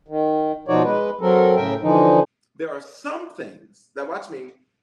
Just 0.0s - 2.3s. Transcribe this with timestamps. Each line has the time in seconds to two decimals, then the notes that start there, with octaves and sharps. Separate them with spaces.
0.08 D#3
0.68 B2 F3 D#4 F#4 C#5 D5
0.84 G#3 B4
1.21 F#3 C4 A4 A#4
1.56 A2 C#3 A#4 E5 G5
1.82 D3 E3 F3 D#4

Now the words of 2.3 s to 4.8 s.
There are some things that watch me